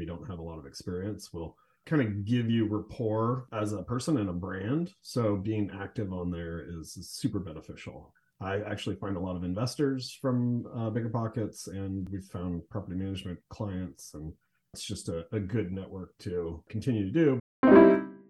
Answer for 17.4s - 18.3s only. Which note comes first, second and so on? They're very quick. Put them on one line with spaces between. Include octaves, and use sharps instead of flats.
C4 D#4 G3 E4